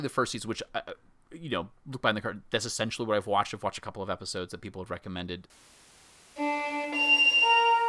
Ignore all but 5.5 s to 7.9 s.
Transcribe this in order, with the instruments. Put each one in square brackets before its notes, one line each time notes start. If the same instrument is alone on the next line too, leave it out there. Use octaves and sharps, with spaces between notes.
[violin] D4
F7
[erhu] A#4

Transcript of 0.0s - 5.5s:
the first season, which, uh, you know, look behind the curtain. That's essentially what I've watched. I've watched a couple of episodes that people have recommended